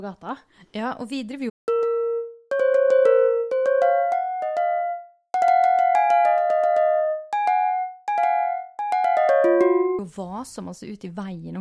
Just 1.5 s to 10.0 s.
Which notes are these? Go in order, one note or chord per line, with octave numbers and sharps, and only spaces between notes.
A#4
A#4
C#5
C5
C#5
C5
A#4
C5
C#5
F5
F#5
D#5
F5
F#5
F5
F#5
F#5
F5
G#5
F5
D#5
F5
D#5
F5
D#5
G#5
F#5
G#5
F5
F#5
G#5
F#5
F5
D#5
C#5
F4
F#4